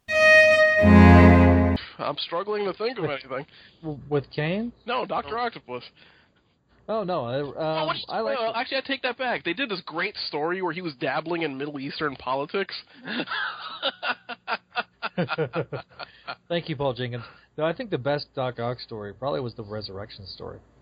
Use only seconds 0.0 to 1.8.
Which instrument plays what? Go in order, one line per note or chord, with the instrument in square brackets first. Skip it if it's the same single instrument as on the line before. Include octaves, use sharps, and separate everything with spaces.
[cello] D#5
F2 G#3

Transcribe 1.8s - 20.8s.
I'm struggling to think of anything. With Kaine? No, Doctor Octopus. Oh no, I, Oh, um, what's- I like. well, actually, I take that back. They did this great story where he was dabbling in Middle Eastern politics. Thank you, Paul Jenkins. No, I think the best Doc Ock story probably was the Resurrection story